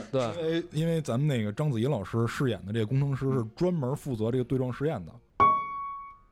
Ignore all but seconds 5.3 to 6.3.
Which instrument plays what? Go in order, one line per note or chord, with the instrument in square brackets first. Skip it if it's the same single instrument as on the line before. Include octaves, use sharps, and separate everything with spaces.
[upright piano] C#6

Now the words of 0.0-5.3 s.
对因为因为咱们那个章子怡老师饰演的这个工程师是专门负责这个对撞实验的，